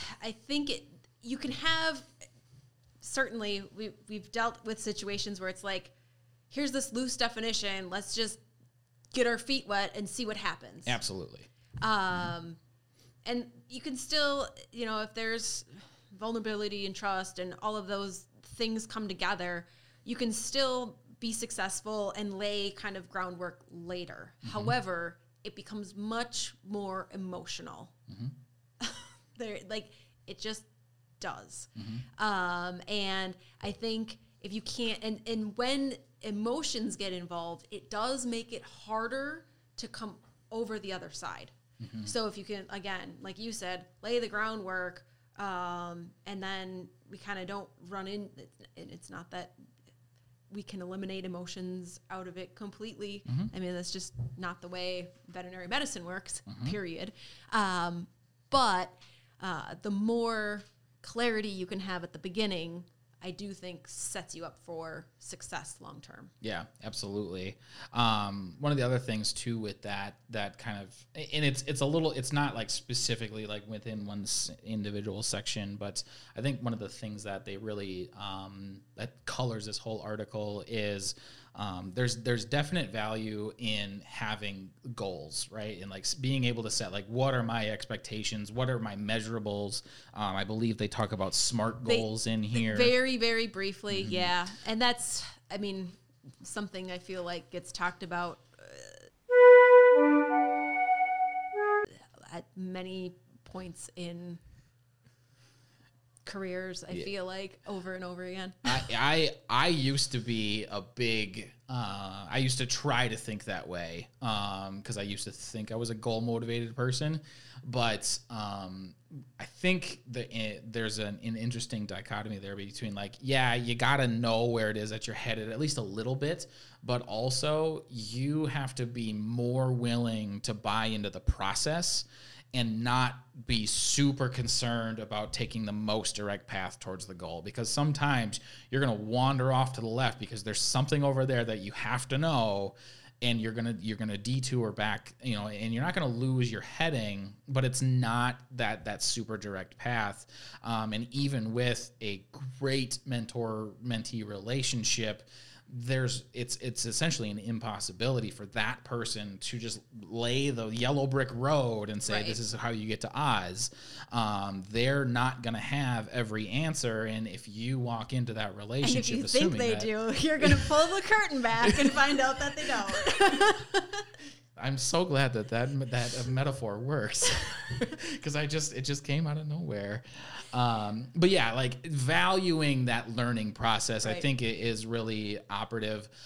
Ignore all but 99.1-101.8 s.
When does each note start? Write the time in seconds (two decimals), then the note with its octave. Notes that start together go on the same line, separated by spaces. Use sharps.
99.29 B4
99.92 D4
100.29 F#5
101.52 G#4